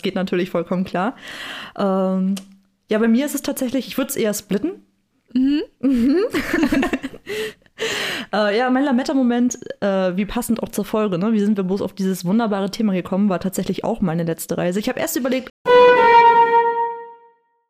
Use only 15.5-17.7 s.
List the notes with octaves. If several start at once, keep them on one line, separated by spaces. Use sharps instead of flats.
B4
A#4
A#4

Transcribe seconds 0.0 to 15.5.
geht natürlich vollkommen klar. Ähm, ja, bei mir ist es tatsächlich, ich würde es eher splitten. Mhm. äh, ja, mein Lametta-Moment, äh, wie passend auch zur Folge, ne? wie sind wir bloß auf dieses wunderbare Thema gekommen, war tatsächlich auch meine letzte Reise. Ich habe erst überlegt,